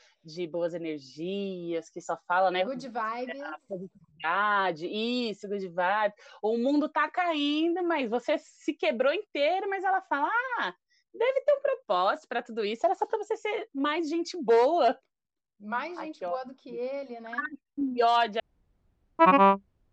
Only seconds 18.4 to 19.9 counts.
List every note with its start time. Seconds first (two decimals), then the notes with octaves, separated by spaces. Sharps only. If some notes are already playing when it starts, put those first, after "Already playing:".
19.20 E4
19.26 F#3
19.32 C#4
19.38 G3